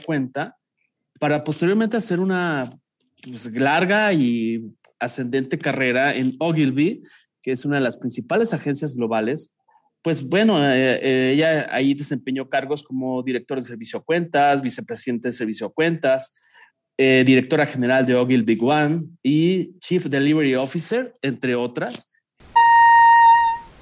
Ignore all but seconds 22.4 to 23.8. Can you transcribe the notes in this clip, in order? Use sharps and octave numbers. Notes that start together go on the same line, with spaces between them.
A#5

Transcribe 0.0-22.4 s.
cuenta para posteriormente hacer una pues, larga y ascendente carrera en Ogilvy, que es una de las principales agencias globales. Pues bueno, eh, eh, ella ahí desempeñó cargos como director de servicio a cuentas, vicepresidente de servicio a cuentas, eh, directora general de Ogilvy One y Chief Delivery Officer, entre otras.